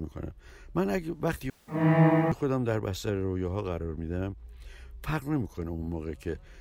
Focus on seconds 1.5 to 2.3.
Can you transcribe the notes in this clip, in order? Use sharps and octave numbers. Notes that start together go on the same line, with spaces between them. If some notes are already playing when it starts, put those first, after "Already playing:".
D#3 E3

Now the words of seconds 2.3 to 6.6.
خودم در بستر رویاها قرار میدم فرق نمی‌کنه اون موقع که